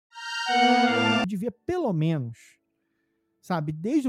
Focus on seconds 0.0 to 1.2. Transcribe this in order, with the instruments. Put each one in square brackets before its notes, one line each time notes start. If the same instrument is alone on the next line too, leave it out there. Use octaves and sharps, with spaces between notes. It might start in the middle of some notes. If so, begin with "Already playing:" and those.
[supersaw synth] A#5 F6 G6
[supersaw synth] A#3 B3 [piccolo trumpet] F#5
[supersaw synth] A2 A5 D6 [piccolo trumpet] F5